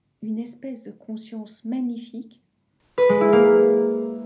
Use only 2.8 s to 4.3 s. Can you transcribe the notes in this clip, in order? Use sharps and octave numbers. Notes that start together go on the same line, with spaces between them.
B4
G#3
E4
A#3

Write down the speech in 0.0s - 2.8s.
une espèce de conscience magnifique